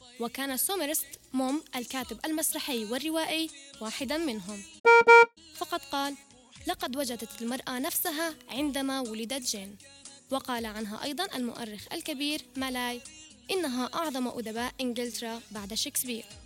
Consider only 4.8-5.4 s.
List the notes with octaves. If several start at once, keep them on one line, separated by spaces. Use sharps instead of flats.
A#4
A#4